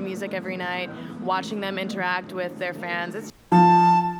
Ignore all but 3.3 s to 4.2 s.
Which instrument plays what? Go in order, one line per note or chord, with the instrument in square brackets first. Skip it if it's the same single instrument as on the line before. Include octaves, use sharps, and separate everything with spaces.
[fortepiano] F3 [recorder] A5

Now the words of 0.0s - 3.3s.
music every night, watching them interact with their fans. It's